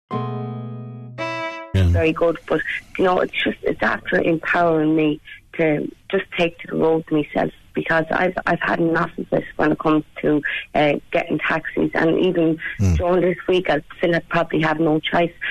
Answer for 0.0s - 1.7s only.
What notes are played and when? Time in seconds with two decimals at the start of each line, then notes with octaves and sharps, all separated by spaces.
0.11 B2 G#3 A3 B3 C6
1.18 E4 C#5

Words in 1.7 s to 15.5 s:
very good. But you know, it's just it's after empowering me to just take to the road myself because I've I've had enough of this when it comes to uh, getting taxis, and even during this week, I'll still have, probably have no choice